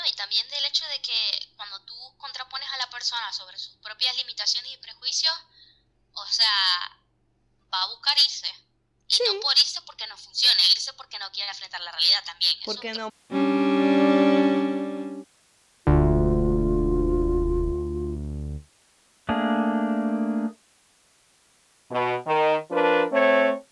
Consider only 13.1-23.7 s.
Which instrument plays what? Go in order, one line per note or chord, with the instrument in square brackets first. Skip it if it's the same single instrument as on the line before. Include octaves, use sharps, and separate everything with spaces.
[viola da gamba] G3 C#4 D4
[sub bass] E1 [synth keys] D2 [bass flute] F4
[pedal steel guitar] A3 A#3 D4 G#4
[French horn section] B2
D#3
F3 D4 A#4 B4
A3 C4 C#5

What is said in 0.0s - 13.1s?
y también del hecho de que cuando tú contrapones a la persona sobre sus propias limitaciones y prejuicios, o sea, va a buscar irse. Y sí. no por irse porque no funcione, irse porque no quiere enfrentar la realidad también. Porque no